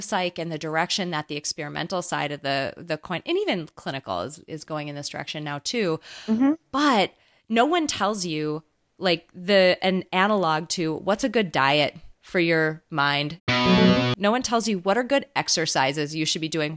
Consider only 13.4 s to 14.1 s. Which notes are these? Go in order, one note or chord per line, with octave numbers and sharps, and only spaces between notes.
B2
F#3 A3
F#3 A3
G3 B3
C4